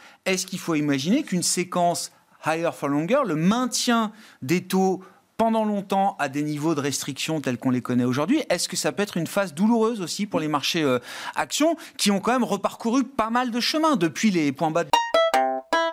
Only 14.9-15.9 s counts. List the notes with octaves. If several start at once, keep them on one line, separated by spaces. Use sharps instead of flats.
A#5
E5
C3
E4